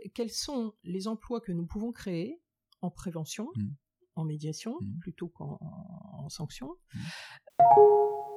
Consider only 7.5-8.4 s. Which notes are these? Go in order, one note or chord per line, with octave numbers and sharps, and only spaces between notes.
F5
A#5
G#5
G#4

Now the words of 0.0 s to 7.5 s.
quels sont les emplois que nous pouvons créer en prévention. Mmh. en médiation mmh. plutôt qu'en en sanction, mmh.